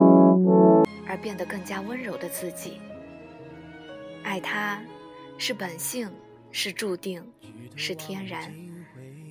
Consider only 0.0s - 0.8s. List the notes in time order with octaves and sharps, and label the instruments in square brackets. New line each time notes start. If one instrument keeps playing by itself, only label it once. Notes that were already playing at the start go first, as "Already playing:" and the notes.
Already playing: [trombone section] E3 G#3 C#4 E4 G#4 [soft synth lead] F#3
[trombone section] E3 A3 C#4 E4 A4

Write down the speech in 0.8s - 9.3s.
而变得更加温柔的自己。爱他，是本性，是注定，是天然。